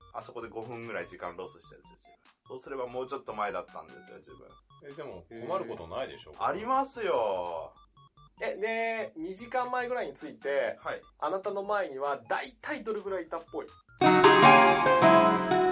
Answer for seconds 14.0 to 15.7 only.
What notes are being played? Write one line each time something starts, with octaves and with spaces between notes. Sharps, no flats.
F#3 D#4 F#4
D#4 F4 G4 G#4
A#3 F4 C#5 G5 G#5
C5
F#3 G#3 E4
F#4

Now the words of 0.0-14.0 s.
あ。あそこで5分ぐらい時間ロスしたやつですよ、自分。そうすればもうちょっと前だったんですよ、自分。え、でも困ることないでしょありますよ。え、で、2時間前ぐらいに着いて、はい。あなたの前には、だいたいどれぐらいいたっぽい？